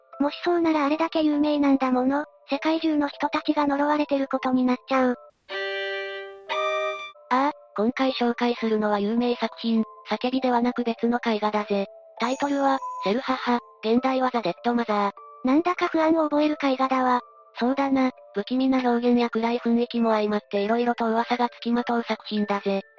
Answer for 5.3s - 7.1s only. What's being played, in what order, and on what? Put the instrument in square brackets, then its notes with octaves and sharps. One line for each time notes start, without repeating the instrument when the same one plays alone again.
[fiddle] G4 D5
[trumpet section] G4 D#5 [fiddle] D6